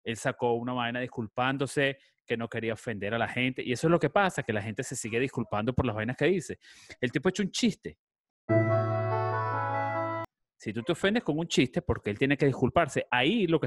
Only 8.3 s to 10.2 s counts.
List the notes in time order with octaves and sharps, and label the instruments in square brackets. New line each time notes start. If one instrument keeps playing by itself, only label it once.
[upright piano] A2 [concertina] E5
[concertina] F#4
F#4
A4
B4
C#4
E5
E4